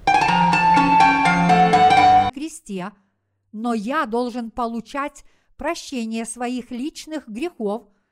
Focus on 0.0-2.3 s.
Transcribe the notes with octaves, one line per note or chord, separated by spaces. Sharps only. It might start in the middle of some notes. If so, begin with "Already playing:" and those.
G5
G#5
A5
F3 A#5
F3 A5
C#4 A5
C#4 G5
F3 F5
A3 F#5
G2 F#5
G5
G2 F#5